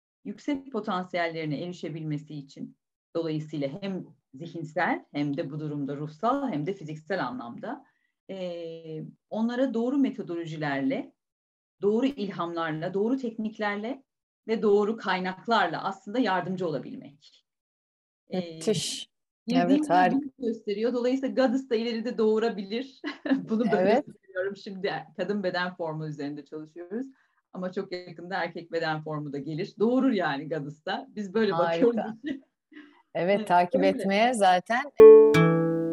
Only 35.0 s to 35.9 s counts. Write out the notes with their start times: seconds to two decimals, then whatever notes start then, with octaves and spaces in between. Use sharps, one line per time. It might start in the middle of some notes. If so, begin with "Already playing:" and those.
Already playing: A3 D4
35.34 E3